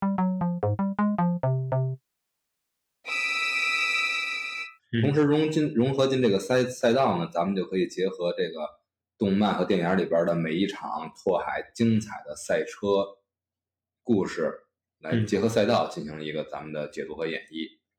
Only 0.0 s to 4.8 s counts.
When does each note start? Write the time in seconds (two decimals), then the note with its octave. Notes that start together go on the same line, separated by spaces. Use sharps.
0.02 G3
0.18 F#3
0.41 F3
0.63 G#2
0.79 G3
0.99 G#3
1.18 F3
1.43 C3
1.72 C3
3.08 D#6 E6 B6 D7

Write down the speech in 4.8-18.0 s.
嗯同时融进融合进这个赛赛道呢，咱们就可以结合这个动漫和电影里边的每一场拓海精彩的赛车故事，来嗯结合赛道进行一个咱们的解读和演绎。